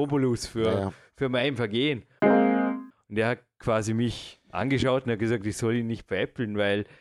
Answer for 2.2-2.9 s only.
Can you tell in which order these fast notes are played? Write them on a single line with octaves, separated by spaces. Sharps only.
G#3 C4 A#3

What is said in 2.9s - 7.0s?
Und der hat quasi mich angeschaut und hat gesagt, ich soll ihn nicht veräppeln, weil